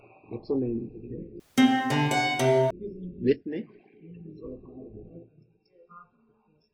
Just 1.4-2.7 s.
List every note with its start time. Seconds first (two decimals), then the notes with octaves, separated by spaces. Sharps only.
1.58 C4
1.90 D3
2.11 F#5
2.39 C3